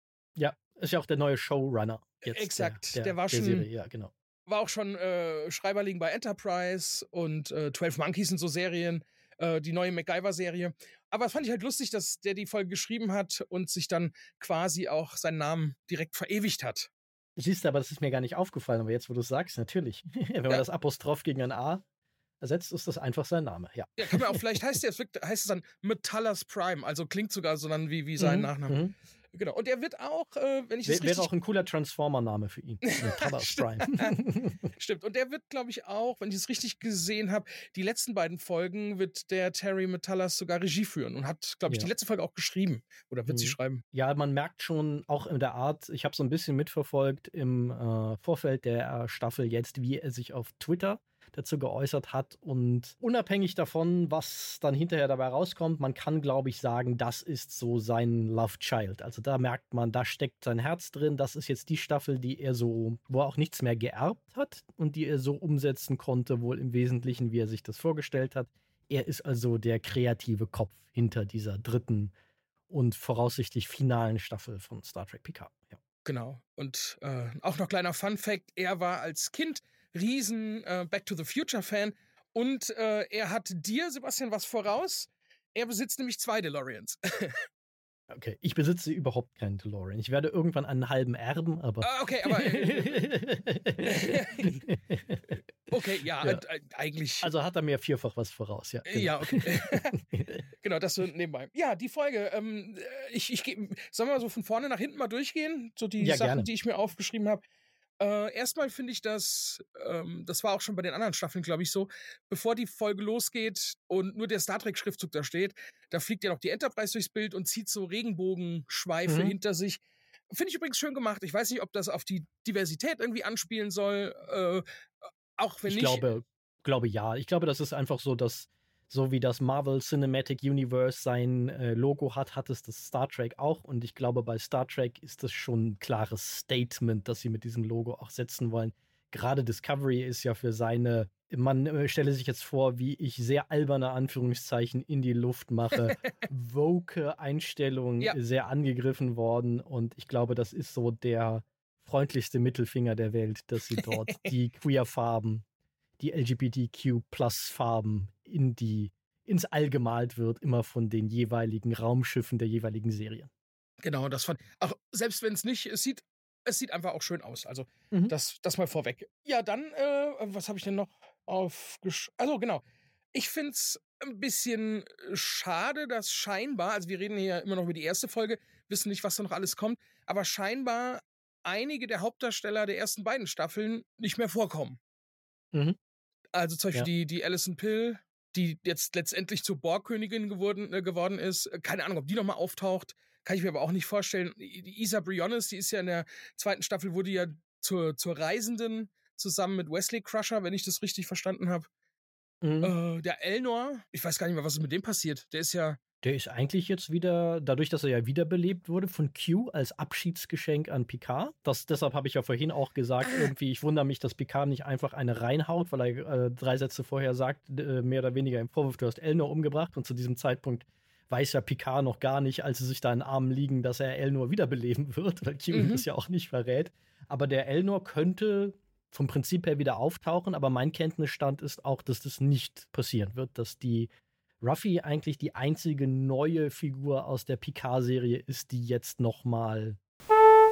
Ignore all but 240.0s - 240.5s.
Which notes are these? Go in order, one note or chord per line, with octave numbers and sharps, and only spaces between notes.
A4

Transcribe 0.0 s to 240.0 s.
Ja, ist ja auch der neue Showrunner. Jetzt Exakt, der, der, der war der schon. Serie, ja, genau. War auch schon äh, Schreiberling bei Enterprise und äh, 12 Monkeys sind so Serien, äh, die neue MacGyver-Serie. Aber es fand ich halt lustig, dass der die Folge geschrieben hat und sich dann quasi auch seinen Namen direkt verewigt hat. Siehst du, aber das ist mir gar nicht aufgefallen, aber jetzt, wo du es sagst, natürlich. Wenn man ja. das Apostroph gegen ein A ersetzt, ist das einfach sein Name. Ja, ja kann man auch, vielleicht heißt, der, heißt es dann Metallus Prime, also klingt sogar so dann wie, wie sein mhm, Nachname. Mhm. Genau. Und er wird auch, äh, wenn ich das Wäre auch ein cooler Transformer-Name für ihn. Metallus Prime. Stimmt. Und der wird, glaube ich, auch, wenn ich es richtig gesehen habe, die letzten beiden Folgen wird der Terry Metallus sogar Regie führen und hat, glaube ich, ja. die letzte Folge auch geschrieben. Oder wird mhm. sie schreiben? Ja, man merkt schon auch in der Art, ich habe so ein bisschen mitverfolgt im äh, Vorfeld der Staffel jetzt, wie er sich auf Twitter dazu geäußert hat. Und unabhängig davon, was dann hinterher dabei rauskommt, man kann, glaube ich, sagen, das ist so sein Love Child. Also da merkt man, da steckt sein Herz drin. Das ist jetzt die Staffel, die er so, wo er auch nichts mehr geerbt hat und die er so umsetzen konnte, wohl im Wesentlichen, wie er sich das vorgestellt hat. Er ist also der kreative Kopf hinter dieser dritten und voraussichtlich finalen Staffel von Star Trek Picard. Ja. Genau. Und äh, auch noch kleiner Fun Fact: Er war als Kind riesen äh, Back to the Future Fan und äh, er hat dir, Sebastian, was voraus. Er besitzt nämlich zwei DeLoreans. Okay, ich besitze überhaupt keinen DeLorean. Ich werde irgendwann einen halben erben, aber. Ah, okay, aber. okay, ja, ja, äh, eigentlich. Also hat er mir vierfach was voraus, ja. Genau. Ja, okay. genau, das so nebenbei. Ja, die Folge. Ähm, ich, ich sollen wir mal so von vorne nach hinten mal durchgehen? So die ja, Sachen, gerne. die ich mir aufgeschrieben habe. Äh, erstmal finde ich das, ähm, das war auch schon bei den anderen Staffeln, glaube ich, so, bevor die Folge losgeht und nur der Star Trek-Schriftzug da steht, da fliegt ja noch die Enterprise durchs Bild und zieht so Regenbogenschweife mhm. hinter sich. Finde ich übrigens schön gemacht. Ich weiß nicht, ob das auf die Diversität irgendwie anspielen soll. Äh, auch wenn ich nicht. Glaube, glaube ja. Ich glaube, das ist einfach so, dass so wie das Marvel Cinematic Universe sein äh, Logo hat, hat es das Star Trek auch. Und ich glaube, bei Star Trek ist das schon ein klares Statement, das sie mit diesem Logo auch setzen wollen. Gerade Discovery ist ja für seine, man äh, stelle sich jetzt vor, wie ich sehr alberne Anführungszeichen in die Luft mache, woke Einstellung ja. sehr angegriffen worden. Und ich glaube, das ist so der freundlichste Mittelfinger der Welt, dass sie dort die Queer-Farben die LGBTQ-Plus-Farben in die, ins All gemalt wird, immer von den jeweiligen Raumschiffen der jeweiligen Serien. Genau, das fand auch selbst wenn es nicht, es sieht, es sieht einfach auch schön aus. Also mhm. das, das mal vorweg. Ja, dann, äh, was habe ich denn noch aufgesch... Also genau. Ich finde es ein bisschen schade, dass scheinbar, also wir reden hier immer noch über die erste Folge, wissen nicht, was da noch alles kommt, aber scheinbar einige der Hauptdarsteller der ersten beiden Staffeln nicht mehr vorkommen. Mhm. Also zum Beispiel ja. die, die Alison Pill, die jetzt letztendlich zur Borgkönigin geworden, äh, geworden ist. Keine Ahnung, ob die nochmal auftaucht. Kann ich mir aber auch nicht vorstellen. Die Isa Briones, die ist ja in der zweiten Staffel, wurde ja zur, zur Reisenden zusammen mit Wesley Crusher, wenn ich das richtig verstanden habe. Mhm. Äh, der Elnor, ich weiß gar nicht mehr, was ist mit dem passiert. Der ist ja der ist eigentlich jetzt wieder, dadurch, dass er ja wiederbelebt wurde von Q als Abschiedsgeschenk an Picard. Das, deshalb habe ich ja vorhin auch gesagt, ah. irgendwie, ich wundere mich, dass Picard nicht einfach eine reinhaut, weil er äh, drei Sätze vorher sagt, äh, mehr oder weniger im Vorwurf, du hast Elnor umgebracht und zu diesem Zeitpunkt weiß ja Picard noch gar nicht, als sie sich da in Armen liegen, dass er Elnor wiederbeleben wird, weil Q mhm. das ja auch nicht verrät. Aber der Elnor könnte vom Prinzip her wieder auftauchen, aber mein Kenntnisstand ist auch, dass das nicht passieren wird, dass die Ruffy eigentlich die einzige neue Figur aus der Picard-Serie ist, die jetzt nochmal